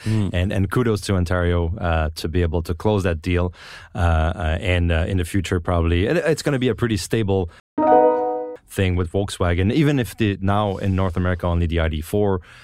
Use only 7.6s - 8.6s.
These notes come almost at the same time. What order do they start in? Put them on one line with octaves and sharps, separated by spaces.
D#4 D#5 F#5 B4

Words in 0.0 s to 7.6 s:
And and kudos to Ontario uh, to be able to close that deal, uh, uh, and uh, in the future probably it's going to be a pretty stable